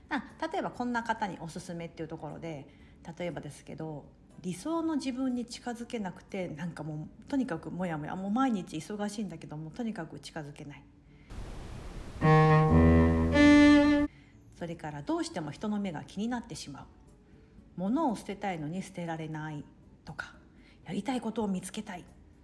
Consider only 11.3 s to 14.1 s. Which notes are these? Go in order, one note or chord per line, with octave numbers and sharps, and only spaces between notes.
D#3
E2
D4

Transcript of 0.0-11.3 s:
例えばこんな方におすすめっていうところで例えばですけど理想の自分に近づけなくてなんかもうとにかくモヤモヤもう毎日忙しいんだけどもとにかく近づけない。